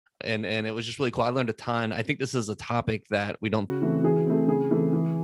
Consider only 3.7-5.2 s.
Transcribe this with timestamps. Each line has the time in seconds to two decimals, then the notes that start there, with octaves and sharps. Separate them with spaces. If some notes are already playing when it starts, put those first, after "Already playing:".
Already playing: C#3 F#4
3.82 E3 A3 C4
4.04 E3 G#4
4.26 A3 C4
4.48 C#3 G#4
4.71 E3 A3 C4
4.93 E3